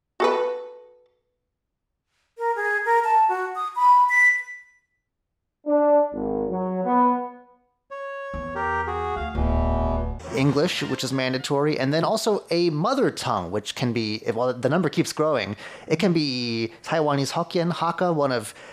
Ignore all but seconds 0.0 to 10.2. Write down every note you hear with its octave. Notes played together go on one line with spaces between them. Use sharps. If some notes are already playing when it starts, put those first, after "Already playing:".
F#4 A4 B4
A#4
G#4
A#4
A5
F#4
D#6
B5
B6
D4
G#1
F#3
B3
C#5
E2
G4 A#4
F#4 G#4
D2 F5
D1 E2 B2 E3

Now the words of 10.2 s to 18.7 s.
English, which is mandatory, and then also a mother tongue, which can be, well, the number keeps growing. It can be Taiwanese Hokkien, Hakka, one of